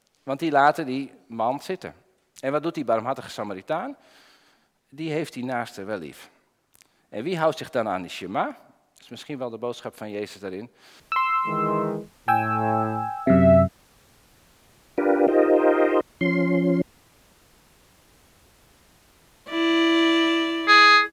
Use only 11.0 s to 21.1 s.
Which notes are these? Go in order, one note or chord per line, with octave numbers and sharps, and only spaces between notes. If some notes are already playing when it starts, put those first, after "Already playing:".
C6 E6
D#3 E3 G#3
A2 G5 G#5 E6
F#2 C3 E5
D4 F4 G4 A#4 B4
D#4 F4 G4 A#4 C5 D#5
F3 C#4 C6
E4 D5
G#4